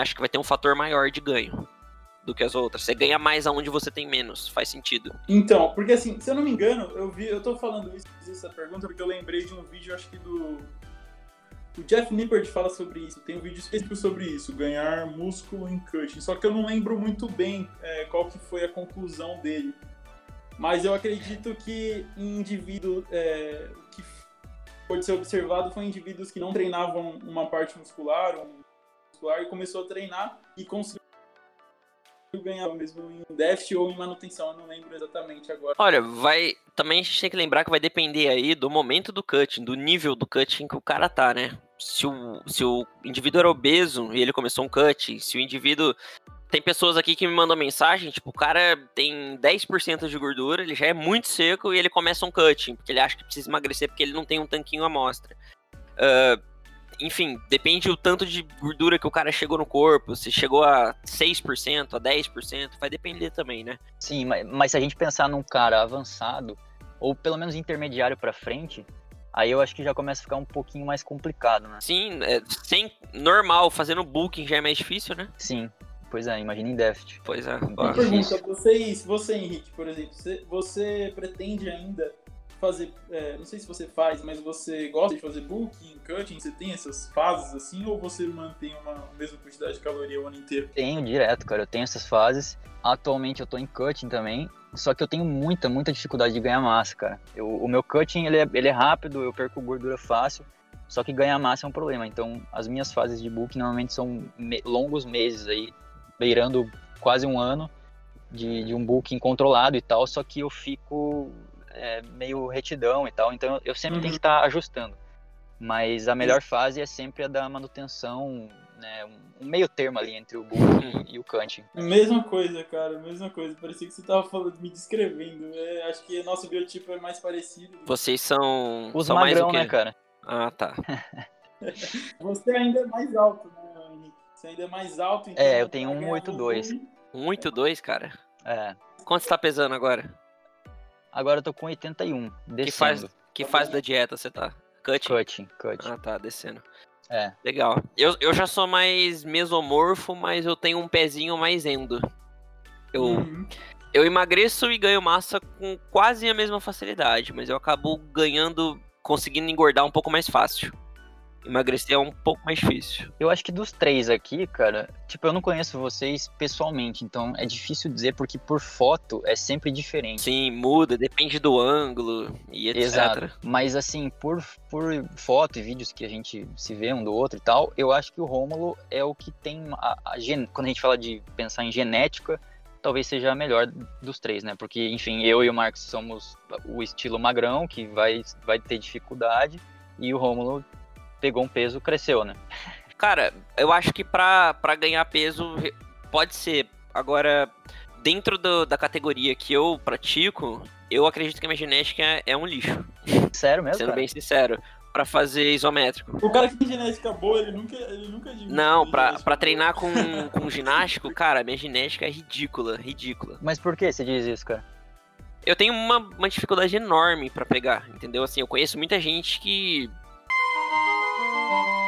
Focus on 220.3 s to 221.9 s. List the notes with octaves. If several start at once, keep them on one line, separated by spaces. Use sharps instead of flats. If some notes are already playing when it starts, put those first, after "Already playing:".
Already playing: C6
B4
D#4
D#4 C6
G#4
B4
A#3 C6
D4
G3
G3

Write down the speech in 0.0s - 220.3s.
Acho que vai ter um fator maior de ganho do que as outras. Você ganha mais aonde você tem menos. Faz sentido. Então, porque assim, se eu não me engano, eu vi, eu tô falando isso, fiz essa pergunta porque eu lembrei de um vídeo, acho que do. O Jeff Nippert fala sobre isso, tem um vídeo específico sobre isso, ganhar músculo em cutting. Só que eu não lembro muito bem é, qual que foi a conclusão dele. Mas eu acredito que indivíduo é, que pode ser observado foi indivíduos que não treinavam uma parte muscular, um muscular, e começou a treinar e conseguiu ganhar mesmo em déficit ou em manutenção, eu não lembro exatamente agora. Olha, vai. Também a gente tem que lembrar que vai depender aí do momento do cutting, do nível do cutting que o cara tá, né? Se o, se o indivíduo era obeso e ele começou um cut, se o indivíduo. Tem pessoas aqui que me mandam mensagem, tipo, o cara tem 10% de gordura, ele já é muito seco e ele começa um cutting, porque ele acha que precisa emagrecer porque ele não tem um tanquinho à mostra. Uh, enfim, depende o tanto de gordura que o cara chegou no corpo, se chegou a 6%, a 10%, vai depender também, né? Sim, mas, mas se a gente pensar num cara avançado, ou pelo menos intermediário para frente, aí eu acho que já começa a ficar um pouquinho mais complicado, né? Sim, é, sem normal, fazendo booking já é mais difícil, né? Sim. Pois é, imagina em déficit. Pois é. Uma pergunta, vocês, você, Henrique, por exemplo, você, você pretende ainda fazer, é, não sei se você faz, mas você gosta de fazer booking, cutting, você tem essas fases assim, ou você mantém uma mesma quantidade de caloria o ano inteiro? Tenho direto, cara, eu tenho essas fases. Atualmente eu tô em cutting também, só que eu tenho muita, muita dificuldade de ganhar massa, cara. Eu, o meu cutting, ele é, ele é rápido, eu perco gordura fácil, só que ganhar massa é um problema. Então, as minhas fases de booking normalmente são me longos meses aí, beirando quase um ano de, de um booking controlado e tal, só que eu fico é, meio retidão e tal, então eu sempre uhum. tenho que estar tá ajustando. Mas a melhor fase é sempre a da manutenção, né, um meio termo ali entre o book uhum. e, o canting. Mesma coisa, cara, mesma coisa. Parecia que você tava falando, me descrevendo. É, acho que nosso biotipo é mais parecido. Vocês são. Os são magrão, mais o quê? né, cara? Ah, tá. você ainda é mais alto, né? Você ainda é mais alto. Então é, eu tenho 182. 182, cara? É. Quanto você tá pesando agora? Agora eu tô com 81, descendo. Que faz, que faz da dieta você tá? Cutting? Cutting, cutting. Ah, tá, descendo. É. Legal. Eu, eu já sou mais mesomorfo, mas eu tenho um pezinho mais endo. Eu, uhum. eu emagreço e ganho massa com quase a mesma facilidade, mas eu acabo ganhando, conseguindo engordar um pouco mais fácil emagrecer é um pouco mais difícil. Eu acho que dos três aqui, cara, tipo, eu não conheço vocês pessoalmente, então é difícil dizer porque por foto é sempre diferente. Sim, muda, depende do ângulo e etc. Exato. Mas assim, por, por foto e vídeos que a gente se vê um do outro e tal, eu acho que o Rômulo é o que tem a, a gen... quando a gente fala de pensar em genética, talvez seja a melhor dos três, né? Porque, enfim, eu e o Marcos somos o estilo magrão, que vai, vai ter dificuldade, e o Rômulo pegou um peso, cresceu, né? Cara, eu acho que pra, pra ganhar peso pode ser. Agora, dentro do, da categoria que eu pratico, eu acredito que a minha genética é, é um lixo. Sério mesmo? Sendo cara? bem sincero. Pra fazer isométrico. O cara que tem genética boa, ele nunca, ele nunca Não, pra, pra treinar com, com ginástico, cara, minha genética é ridícula, ridícula. Mas por que você diz isso, cara? Eu tenho uma, uma dificuldade enorme para pegar, entendeu? Assim, eu conheço muita gente que